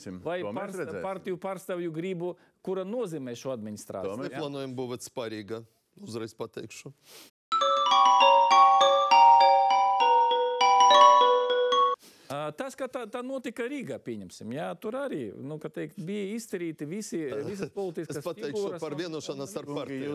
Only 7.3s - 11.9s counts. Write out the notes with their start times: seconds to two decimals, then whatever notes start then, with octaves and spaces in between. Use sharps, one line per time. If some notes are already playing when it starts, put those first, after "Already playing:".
7.52 E6
7.61 C#5 D6
7.77 D6
7.86 B5
7.91 G5 C#6
8.05 B5
8.20 C#5 A#5
8.51 G5 C#6
8.81 C#5 D6
9.11 G5 A#5
9.40 C#5 G5
9.70 G5 B5
10.00 B4 A#5
10.31 B4
10.61 G5 B5
10.80 B5
10.91 D5 C#6
11.01 B5
11.21 B4
11.50 B4
11.72 C#6